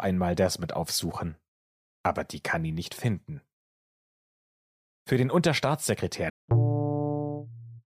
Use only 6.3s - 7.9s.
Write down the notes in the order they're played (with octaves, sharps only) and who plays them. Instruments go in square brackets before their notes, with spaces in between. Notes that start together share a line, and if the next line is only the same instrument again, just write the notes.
[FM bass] A#2 [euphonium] D3